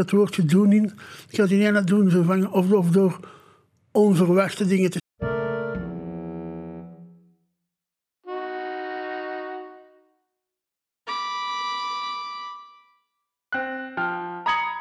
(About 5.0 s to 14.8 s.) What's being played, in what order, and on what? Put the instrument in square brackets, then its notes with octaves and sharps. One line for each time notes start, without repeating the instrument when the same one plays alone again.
[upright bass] C#3 A#3 [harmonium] A3 A#4 D5
[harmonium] E2 [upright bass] F3 C4
[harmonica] D#4 F#4
[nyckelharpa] B5 D6
[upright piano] C4 F#6
F3 G5 F6
A#5 B5 D#6 G#6 C#7 F#7